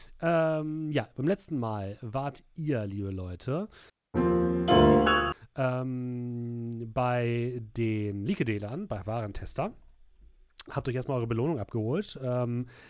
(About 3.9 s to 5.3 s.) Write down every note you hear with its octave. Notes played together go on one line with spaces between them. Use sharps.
D#2 F3 C4
D2 G2 A#3 F4 F5 F#7
C#6 D#6 E6 F#6 G#6 F7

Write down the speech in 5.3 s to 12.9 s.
ähm, bei den Likedalern, bei Warentester. Habt euch erstmal eure Belohnung abgeholt. Ähm,